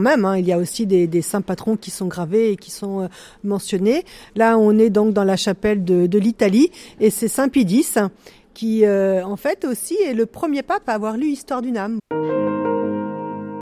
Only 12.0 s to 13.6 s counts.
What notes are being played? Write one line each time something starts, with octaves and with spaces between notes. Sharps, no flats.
D#3 A#4
C5
G#2
C5
G#2
A#4
G#2
D#3
G#2